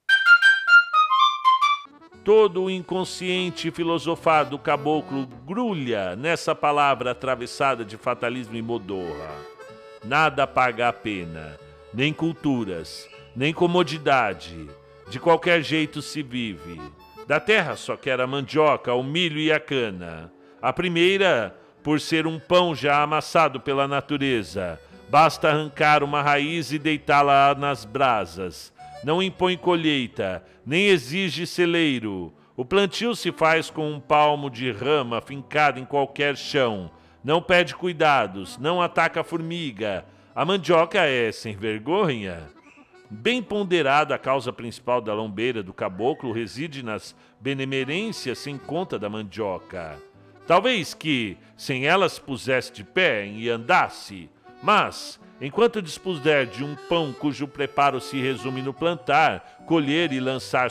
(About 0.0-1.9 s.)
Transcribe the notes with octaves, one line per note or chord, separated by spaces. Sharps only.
G6
F6
G6
F6
D#6
C6
D6
C6
D6